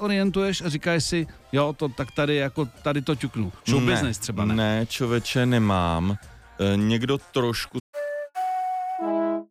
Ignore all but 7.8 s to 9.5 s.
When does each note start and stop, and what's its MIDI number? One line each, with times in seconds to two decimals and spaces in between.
7.95 8.23 74
8.36 9.04 78
9.00 9.36 56
9.00 9.36 64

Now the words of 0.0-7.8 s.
orientuješ a říkáš si, jo, to tak tady jako tady to ťuknu. Show ne, business třeba ne. Ne, čověče, nemám. E, někdo trošku